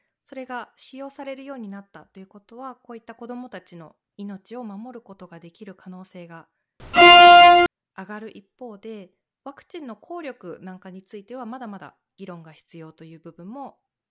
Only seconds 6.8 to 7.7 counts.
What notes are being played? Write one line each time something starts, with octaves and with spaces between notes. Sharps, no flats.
F4 F5